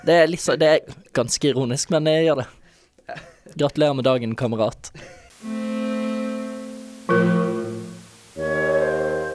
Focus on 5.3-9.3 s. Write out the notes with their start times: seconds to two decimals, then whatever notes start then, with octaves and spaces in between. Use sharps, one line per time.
5.42 A3 C4
7.09 A2 F3 F4 A#4
8.37 D#2 C#5
8.79 C5